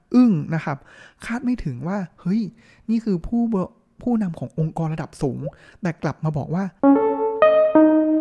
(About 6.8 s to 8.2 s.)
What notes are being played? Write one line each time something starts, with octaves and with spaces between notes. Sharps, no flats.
C#4
A4
D#5
D#4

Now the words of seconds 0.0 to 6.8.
อึ้งนะครับคาดไม่ถึงว่า เฮ้ยนี่คือผู้ผู้นำขององค์กรระดับสูงแต่กลับมาบอกว่า